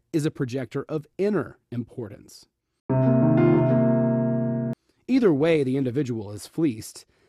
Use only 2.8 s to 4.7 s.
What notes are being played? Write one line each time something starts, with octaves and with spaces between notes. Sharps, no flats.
C3
A#3
D#3
F4
C3
A#3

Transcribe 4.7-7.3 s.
Either way, the individual is fleeced,